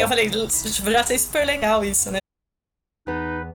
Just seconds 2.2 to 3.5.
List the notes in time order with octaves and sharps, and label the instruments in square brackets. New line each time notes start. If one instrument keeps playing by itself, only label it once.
[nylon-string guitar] E2 B3 [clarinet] D#4 [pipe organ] B4